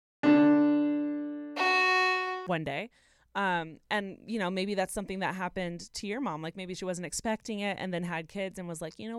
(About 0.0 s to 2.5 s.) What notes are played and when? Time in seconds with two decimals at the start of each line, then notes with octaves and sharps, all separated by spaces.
0.23 D3 D4
1.57 F#4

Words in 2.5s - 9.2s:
one day. Um and you know maybe that's something that happened to your mom. Like maybe she wasn't expecting it and then had kids and was like you know